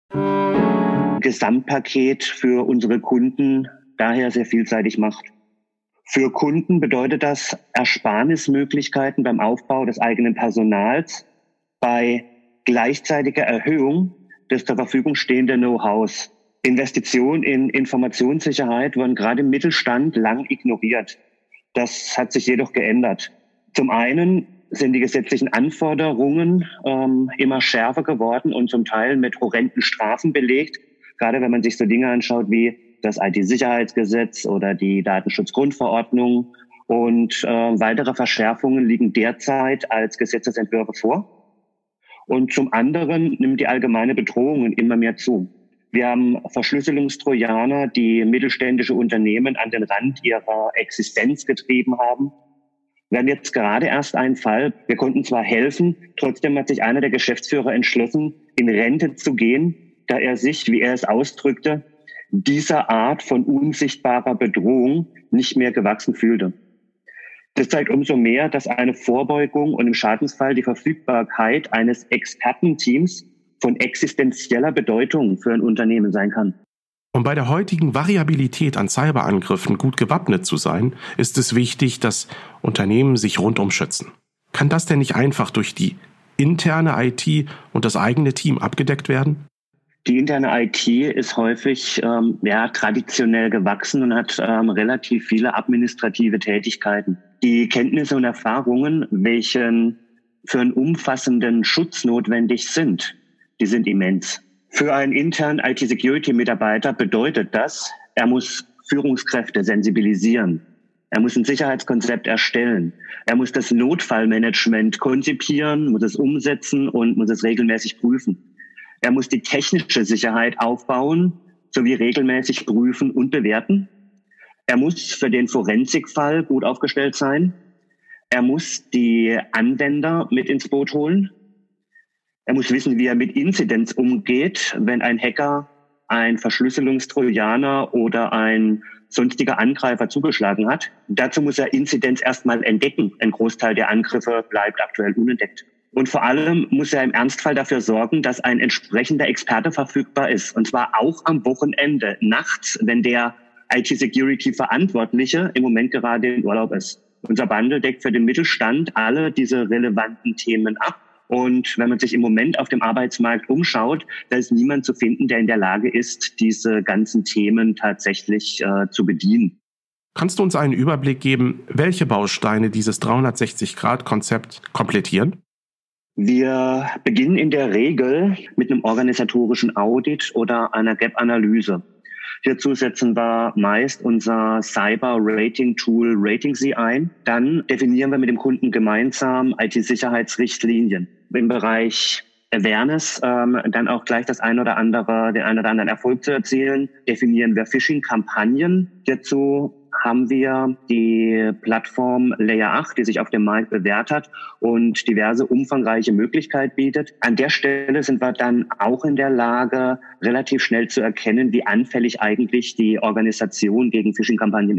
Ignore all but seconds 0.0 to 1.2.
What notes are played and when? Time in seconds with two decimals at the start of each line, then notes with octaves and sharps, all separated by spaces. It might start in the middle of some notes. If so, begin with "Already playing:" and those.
0.14 D3 G3
0.54 F#3 G#3 A3 C#4
0.95 D3